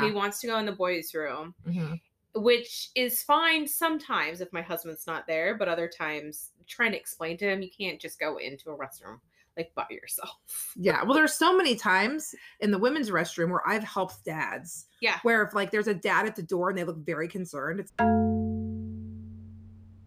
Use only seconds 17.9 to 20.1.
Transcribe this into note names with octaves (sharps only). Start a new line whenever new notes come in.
F#2 A3 A4 F5 F6 G#6